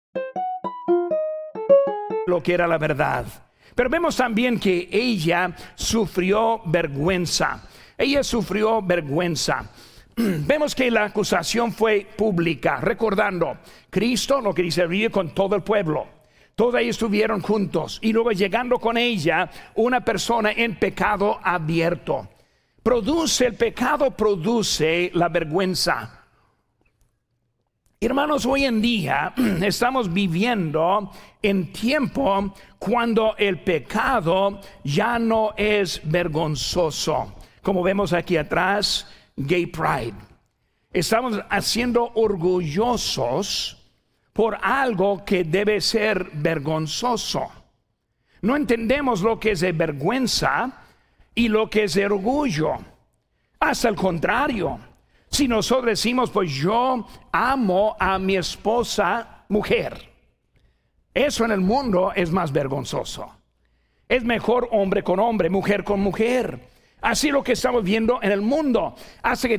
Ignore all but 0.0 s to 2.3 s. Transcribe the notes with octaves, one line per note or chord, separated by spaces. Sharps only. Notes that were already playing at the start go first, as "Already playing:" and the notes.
C5
F#5
B5
F4
D#5
A4
C#5
G#4
A4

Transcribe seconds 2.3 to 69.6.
lo que era la verdad. Pero vemos también que ella sufrió vergüenza. Ella sufrió vergüenza. Vemos que la acusación fue pública, recordando, Cristo lo que dice con todo el pueblo todos ellos estuvieron juntos y luego llegando con ella una persona en pecado abierto. Produce, el pecado produce la vergüenza. Hermanos, hoy en día estamos viviendo en tiempo cuando el pecado ya no es vergonzoso. Como vemos aquí atrás, Gay Pride. Estamos haciendo orgullosos por algo que debe ser vergonzoso. No entendemos lo que es de vergüenza y lo que es de orgullo. Hasta el contrario. Si nosotros decimos, pues yo amo a mi esposa mujer, eso en el mundo es más vergonzoso. Es mejor hombre con hombre, mujer con mujer. Así lo que estamos viendo en el mundo. Hace que